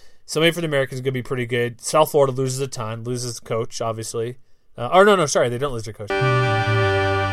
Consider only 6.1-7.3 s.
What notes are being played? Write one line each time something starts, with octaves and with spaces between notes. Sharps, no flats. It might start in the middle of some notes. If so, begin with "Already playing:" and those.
Already playing: G3 D4 G4 D5
C3
B2
A2
A2
G2